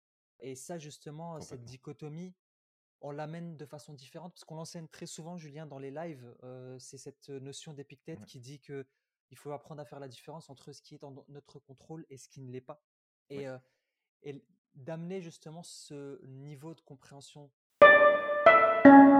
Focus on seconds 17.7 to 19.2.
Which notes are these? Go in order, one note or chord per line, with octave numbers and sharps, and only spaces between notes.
D5
E5
C#4